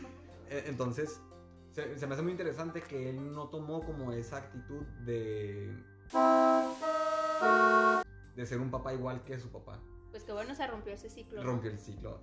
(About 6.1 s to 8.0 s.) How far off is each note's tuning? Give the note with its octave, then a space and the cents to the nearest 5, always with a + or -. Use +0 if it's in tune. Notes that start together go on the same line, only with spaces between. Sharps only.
C4 +0 E4 -20
D#4 +0 D#5 +45
A3 -10 F#4 -10 A#4 +0